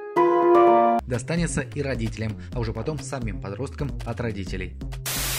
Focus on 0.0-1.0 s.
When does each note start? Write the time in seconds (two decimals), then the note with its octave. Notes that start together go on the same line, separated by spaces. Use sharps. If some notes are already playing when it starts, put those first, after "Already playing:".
Already playing: G#4
0.16 F4 B4
0.42 F4
0.55 D5
0.67 A#3